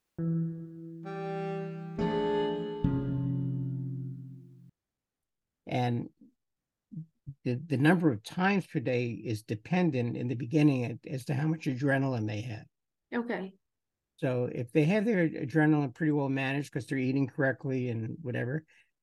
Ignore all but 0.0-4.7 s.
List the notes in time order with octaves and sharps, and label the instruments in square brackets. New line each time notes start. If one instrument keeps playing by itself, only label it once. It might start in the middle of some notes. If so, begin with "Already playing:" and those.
[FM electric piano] E3
[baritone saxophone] G3
[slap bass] F3 A3 [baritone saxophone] D4 [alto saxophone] G#4
[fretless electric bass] C3 F3 C#4